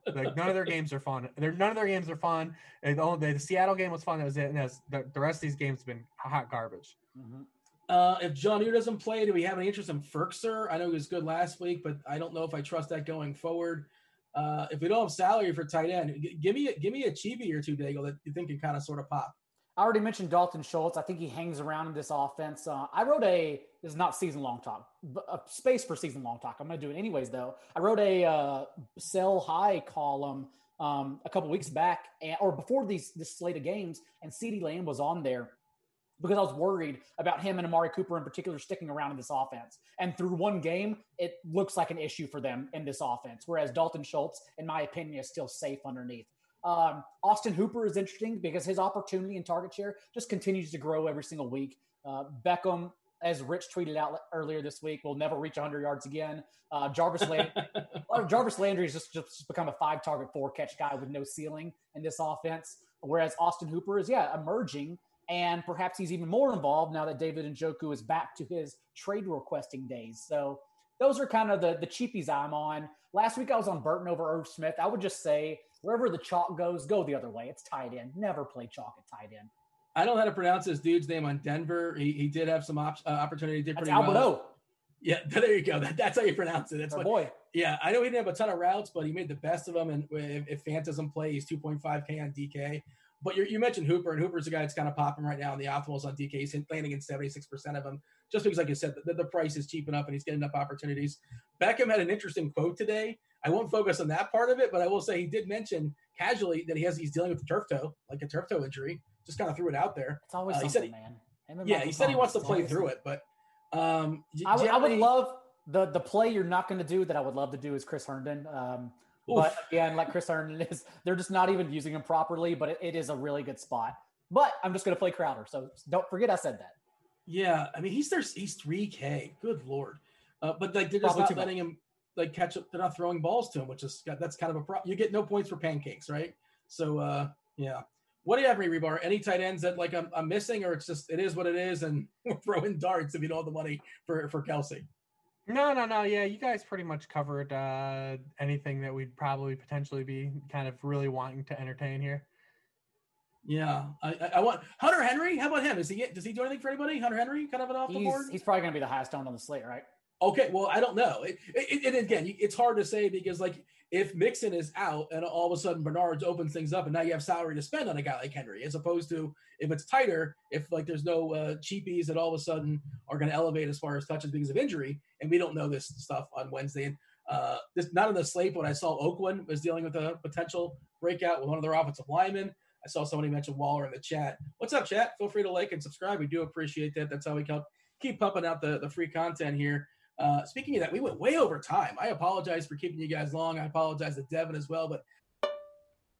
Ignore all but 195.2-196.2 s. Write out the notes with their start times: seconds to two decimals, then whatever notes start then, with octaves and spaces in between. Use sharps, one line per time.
195.43 D5